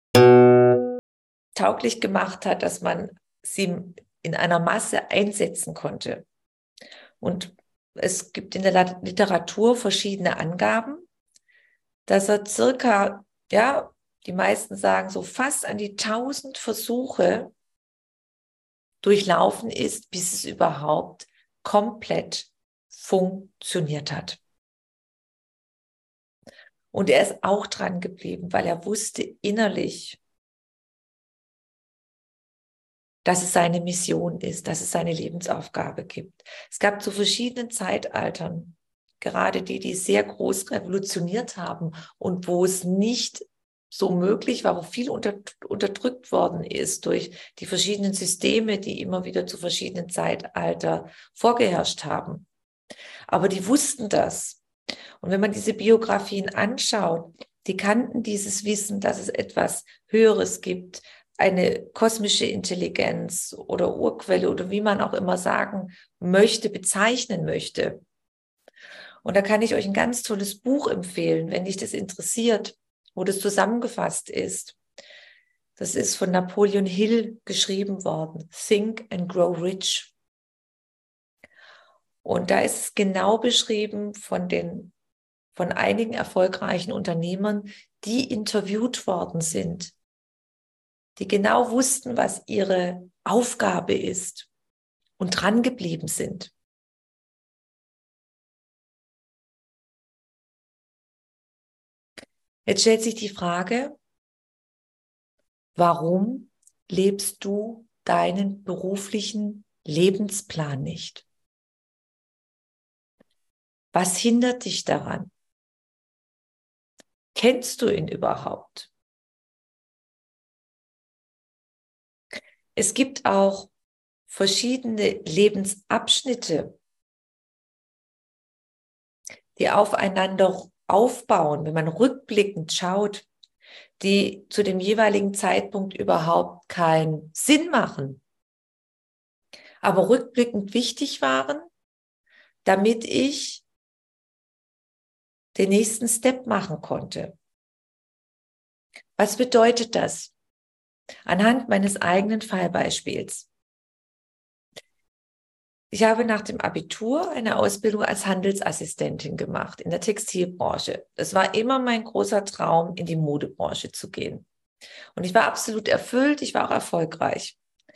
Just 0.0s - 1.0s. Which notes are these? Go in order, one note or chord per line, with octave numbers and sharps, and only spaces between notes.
B2